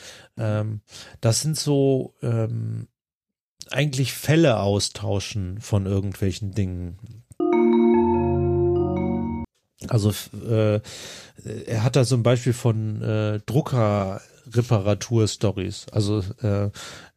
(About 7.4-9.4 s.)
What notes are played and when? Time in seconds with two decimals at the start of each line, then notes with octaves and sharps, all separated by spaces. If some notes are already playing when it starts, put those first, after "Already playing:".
Already playing: D#4 F4
7.53 A#3
7.73 A#3
7.94 F2 F4
8.14 C#3
8.35 C#3
8.55 F2
8.76 F#3 D#4
8.97 A#3
9.17 D#2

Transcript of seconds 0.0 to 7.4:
Ähm, das sind so ähm, eigentlich Fälle austauschen von irgendwelchen Dingen.